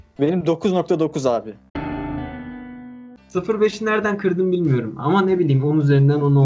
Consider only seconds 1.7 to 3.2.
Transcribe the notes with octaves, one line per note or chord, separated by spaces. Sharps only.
F1 D#2 C3 D4
B3